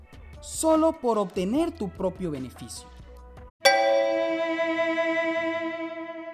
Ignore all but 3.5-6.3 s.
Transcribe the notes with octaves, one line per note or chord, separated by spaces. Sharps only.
E4 C#5 G5 B6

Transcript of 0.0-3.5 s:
solo por obtener tu propio beneficio.